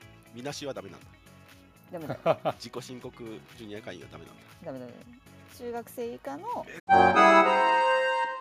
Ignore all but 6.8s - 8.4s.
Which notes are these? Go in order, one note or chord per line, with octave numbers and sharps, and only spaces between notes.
F#2 A#2 F#3 G5
G3 E4 G#4 F#5 D#6 E6
C5 A#5